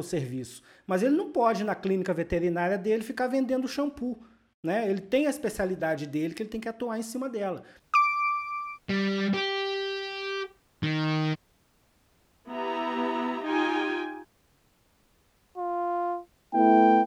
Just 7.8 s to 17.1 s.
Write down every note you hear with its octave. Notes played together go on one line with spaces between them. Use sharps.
D6 D7
G3
G4
D#3
B3 E4 G4 E5 A#5
D#4 F4 G4 G5 G#5
F4
A3 B3 E4 G5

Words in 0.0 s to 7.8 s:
serviço, mas ele não pode na clínica veterinária dele ficar vendendo shampoo né? Ele tem a especialidade dele que ele tem que atuar em cima dela.